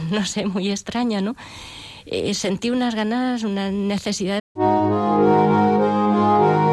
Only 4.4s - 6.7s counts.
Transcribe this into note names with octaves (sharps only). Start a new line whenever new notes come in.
G#2 D#4 F#4
G#2 F#4
F4 G#4
D#3
F#4 A#4
G#3
G#2 F#4 A#4
G#2
G#4 C5
G#3
F4 G#4
G#2
D#3 F#4 A#4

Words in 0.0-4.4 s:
no sé, muy extraña, ¿no? Eh, sentí unas ganas, una necesidad